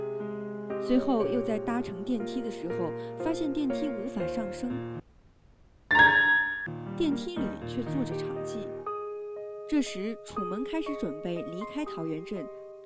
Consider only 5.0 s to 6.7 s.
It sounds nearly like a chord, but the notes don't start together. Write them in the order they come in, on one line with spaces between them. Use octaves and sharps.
A6 A#5 G#6